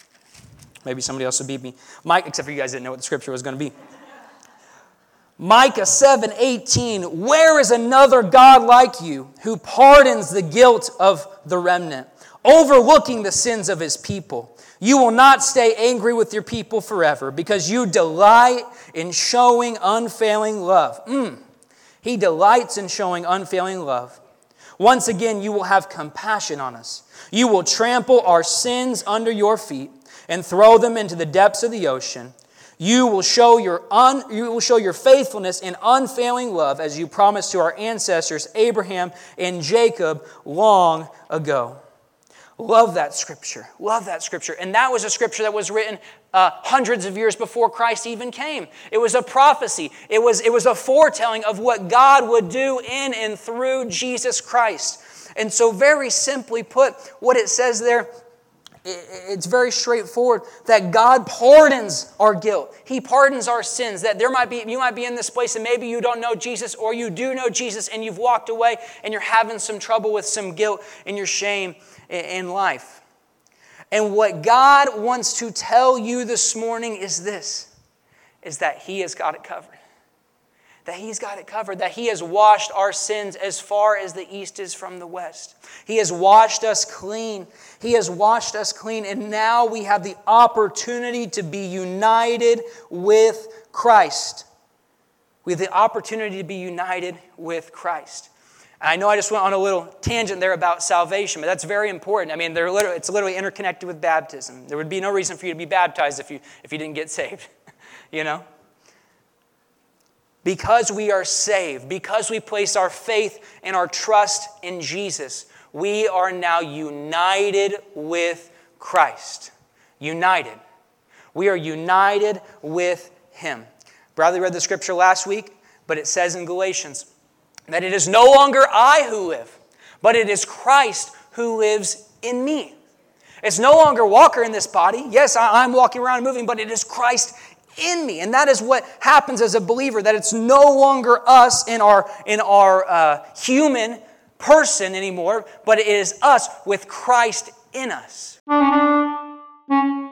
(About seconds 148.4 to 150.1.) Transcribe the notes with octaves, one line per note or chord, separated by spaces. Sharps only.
D4
C#4
D4
C#4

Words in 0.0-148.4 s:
Maybe somebody else would beat me. Mike, except for you guys didn't know what the scripture was going to be. Micah 7 18, where is another God like you who pardons the guilt of the remnant, overlooking the sins of his people? You will not stay angry with your people forever because you delight in showing unfailing love. Mm. He delights in showing unfailing love. Once again, you will have compassion on us. You will trample our sins under your feet and throw them into the depths of the ocean. You will show your, un, you will show your faithfulness in unfailing love as you promised to our ancestors, Abraham and Jacob, long ago. Love that scripture. Love that scripture. And that was a scripture that was written uh, hundreds of years before Christ even came. It was a prophecy, it was, it was a foretelling of what God would do in and through Jesus Christ. And so, very simply put, what it says there it's very straightforward that God pardons our guilt. He pardons our sins. That there might be, you might be in this place and maybe you don't know Jesus or you do know Jesus and you've walked away and you're having some trouble with some guilt and your shame in life. And what God wants to tell you this morning is this is that He has got it covered that He's got it covered, that He has washed our sins as far as the east is from the west. He has washed us clean. He has washed us clean, and now we have the opportunity to be united with Christ. We have the opportunity to be united with Christ. I know I just went on a little tangent there about salvation, but that's very important. I mean, they're literally, it's literally interconnected with baptism. There would be no reason for you to be baptized if you, if you didn't get saved, you know? Because we are saved, because we place our faith and our trust in Jesus, we are now united with Christ. United. We are united with Him. Bradley read the scripture last week, but it says in Galatians that it is no longer I who live, but it is Christ who lives in me. It's no longer Walker in this body. Yes, I'm walking around and moving, but it is Christ in me. And that is what happens as a believer, that it's no longer us in our, in our uh, human person anymore, but it is us with Christ in us.